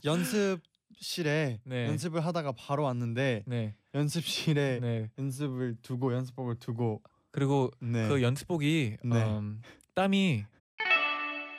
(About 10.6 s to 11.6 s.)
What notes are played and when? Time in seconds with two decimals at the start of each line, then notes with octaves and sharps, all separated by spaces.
10.80 A4
10.85 F#4
10.91 E5
10.96 D4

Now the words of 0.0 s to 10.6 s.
연습 실에 네. 연습을 하다가 바로 왔는데 네, 연습실에 네. 연습을 두고 연습복을 두고 그리고 네. 그 연습복이 네. 음, 땀이